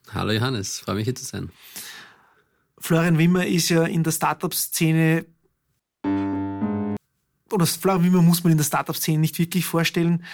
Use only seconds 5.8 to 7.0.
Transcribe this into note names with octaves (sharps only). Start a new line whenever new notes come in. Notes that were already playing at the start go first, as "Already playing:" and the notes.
G2
G2
G#2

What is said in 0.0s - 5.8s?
Hallo Johannes, freue mich hier zu sein. Florian Wimmer ist ja in der Startup-Szene